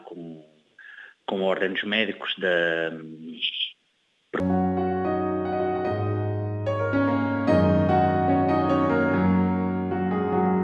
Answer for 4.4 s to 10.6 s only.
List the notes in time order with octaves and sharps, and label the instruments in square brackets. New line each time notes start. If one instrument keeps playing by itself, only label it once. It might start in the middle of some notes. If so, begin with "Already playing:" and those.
Already playing: [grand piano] F#2 F#3 C#4 C#5
F#4 F#5
F#4 F#5
D#4 D#5
F#5
D#5
F#4 F#5
F#5
G#2 G#3 D#4 D#5
C#5
A#4
C#4 C#5
A#3 A#4
F#2 D#3 G#3 D#4 D#5
F#4 F#5
C#4 C#5
D#4 D#5
C#4 C#5
A#3 A#4
F#2 F#3
F#3 F#4
G#3 G#4
F#3 F#4
F#4